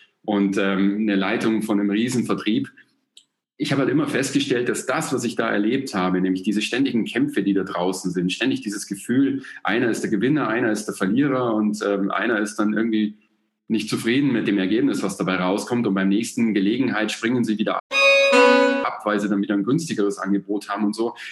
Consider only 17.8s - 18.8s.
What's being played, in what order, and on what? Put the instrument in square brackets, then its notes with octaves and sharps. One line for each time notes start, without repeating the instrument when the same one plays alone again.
[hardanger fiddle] C#5 D#6
[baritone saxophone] B3 [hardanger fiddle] C#4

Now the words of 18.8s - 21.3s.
ab, weil sie dann wieder ein günstigeres Angebot haben und so.